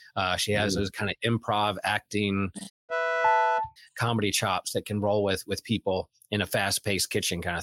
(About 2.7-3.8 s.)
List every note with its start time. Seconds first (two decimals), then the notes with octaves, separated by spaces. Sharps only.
2.91 B4 E5
3.24 A5